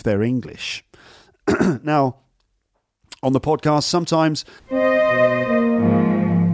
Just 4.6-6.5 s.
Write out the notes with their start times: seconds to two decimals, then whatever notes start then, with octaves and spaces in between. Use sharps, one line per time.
4.72 C4 C5 D#5
5.10 B2
5.47 A#3
5.78 G#2 F3